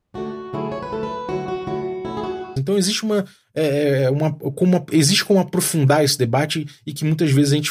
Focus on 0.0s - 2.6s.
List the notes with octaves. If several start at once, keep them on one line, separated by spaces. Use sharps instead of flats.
D3 A3 D4 F#4
D3 F#3 A3 E4 G#4
C#5
B4
D3 F#3 A3 E4 A4
B4
D3 F#3 A3 E4 F#4
F#4
D3 F#3 A3 E4 F#4
B2 A3 C#4 E4
G#4
F#4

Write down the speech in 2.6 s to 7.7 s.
Então existe uma, é, é uma, como existe como aprofundar esse debate e que muitas vezes a gente